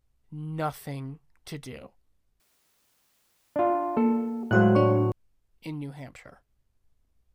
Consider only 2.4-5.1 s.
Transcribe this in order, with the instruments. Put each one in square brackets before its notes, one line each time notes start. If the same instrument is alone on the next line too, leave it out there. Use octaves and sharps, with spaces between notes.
[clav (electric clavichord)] D4 F4
[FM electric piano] A#3 [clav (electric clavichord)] A4
[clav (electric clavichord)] A2 F#3 C5 [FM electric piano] G#3 F5 F#6
[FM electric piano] D4 C#5 C#6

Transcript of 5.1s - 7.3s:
in New Hampshire.